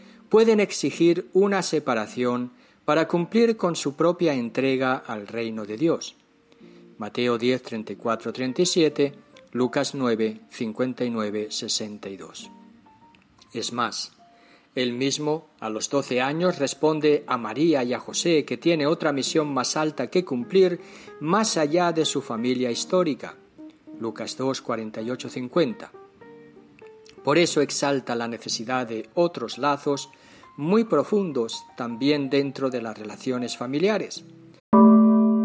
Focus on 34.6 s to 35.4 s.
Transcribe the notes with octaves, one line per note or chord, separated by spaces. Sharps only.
A3 G4 D5 B5 D6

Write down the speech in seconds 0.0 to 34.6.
pueden exigir una separación para cumplir con su propia entrega al reino de Dios. Mateo 10, 34, 37, Lucas 9, 59, 62. Es más, él mismo, a los doce años, responde a María y a José que tiene otra misión más alta que cumplir más allá de su familia histórica. Lucas 2, 48, 50. Por eso exalta la necesidad de otros lazos muy profundos también dentro de las relaciones familiares.